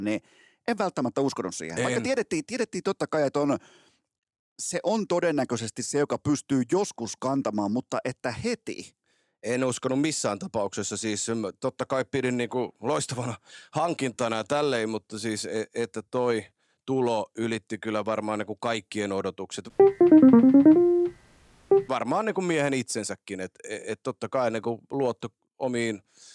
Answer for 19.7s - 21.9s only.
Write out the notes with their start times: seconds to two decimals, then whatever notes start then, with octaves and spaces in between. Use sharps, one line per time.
19.80 G4
20.01 F4
20.12 D#4
20.22 C4
20.33 A#3
20.43 C4
20.54 C#4
20.66 D#4
20.76 F4
21.71 G4